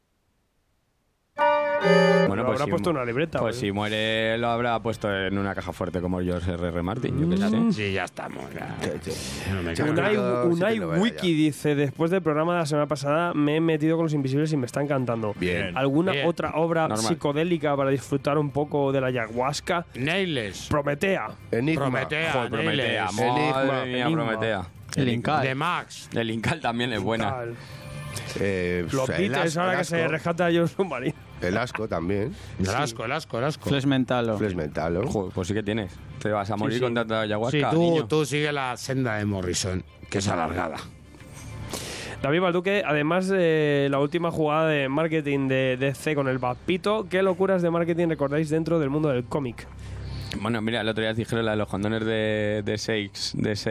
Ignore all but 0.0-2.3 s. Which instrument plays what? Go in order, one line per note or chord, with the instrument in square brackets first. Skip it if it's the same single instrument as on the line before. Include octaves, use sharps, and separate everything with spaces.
[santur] D4 A#5 [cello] D5
[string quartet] F3 D5 [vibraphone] G4 C#5 [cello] G#4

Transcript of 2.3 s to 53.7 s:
Bueno, Lo pues habrá si- puesto en una libreta. Pues ¿o si muere, lo habrá puesto en una caja fuerte como George R.R. Martin, yo qué sé. Mm. Sí, ya estamos. ya. Unai, Unai Wiki dice, después del programa de la semana pasada me he metido con los invisibles y me está encantando. Bien. ¿Alguna Bien. otra obra Normal. psicodélica para disfrutar un poco de la ayahuasca? Nameless. Prometea. Enigma. Prometea, Joder, Prometea, Nameless. madre Enigma. mía, Enigma. Prometea. El Incal. De Max. El Incal también es buena. Eh, Los el Beatles, asco, ahora que se rescata a John Submarine. El asco también. El asco, el asco, el asco. Flesh Mentalo. Flesh mental, ¿no? Joder, pues sí que tienes. Te vas a morir sí. con tanta ayahuasca, Sí, tú, niño. tú sigue la senda de Morrison, que es alargada. David Balduque, además de la última jugada de marketing de DC con el Vapito, ¿qué locuras de marketing recordáis dentro del mundo del cómic? Bueno, mira, el otro día dijeron la de los condones de, de Seix, de ese